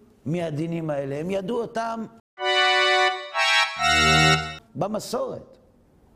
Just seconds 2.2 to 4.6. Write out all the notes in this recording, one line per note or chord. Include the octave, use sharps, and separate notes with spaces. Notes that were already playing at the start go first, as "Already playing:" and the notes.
F#4 D5 F#5 B5
E5 G5 G#5 A#5 C#6 E6
D#2 F5 F#5 E6 A#6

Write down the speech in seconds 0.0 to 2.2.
מהדינים האלה, הם ידעו אותם